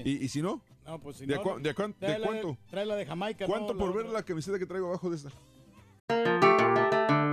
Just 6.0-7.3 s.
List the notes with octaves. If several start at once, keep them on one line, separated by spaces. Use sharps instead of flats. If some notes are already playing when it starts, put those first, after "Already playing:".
A#3
F3
A3 G4
A#2
A3
A3
D3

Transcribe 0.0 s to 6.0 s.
¿Y, y si no? No, pues si ¿De, no, de cuán- de Trae la cuánto? trae la de Jamaica. ¿Cuánto no, por la ver la camiseta que traigo abajo de esta?